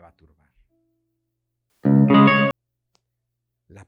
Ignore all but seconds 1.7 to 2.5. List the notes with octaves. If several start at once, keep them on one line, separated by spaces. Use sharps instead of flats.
C#2
C#3 G#3
C#5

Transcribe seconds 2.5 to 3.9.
La